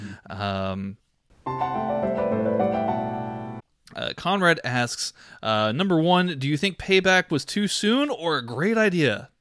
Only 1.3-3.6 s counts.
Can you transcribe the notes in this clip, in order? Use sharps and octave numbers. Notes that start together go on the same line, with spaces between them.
C3 A5 C6
F#5 A5
A3 E5 G5
D5 F#5
G3 C5 E5
B4 D5
A2 A4 C5
B4 D5
G3 D5 F#5
E5 G5
B2 F#5 A5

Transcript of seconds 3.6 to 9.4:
uh, Conrad asks, uh, number one, do you think payback was too soon or a great idea?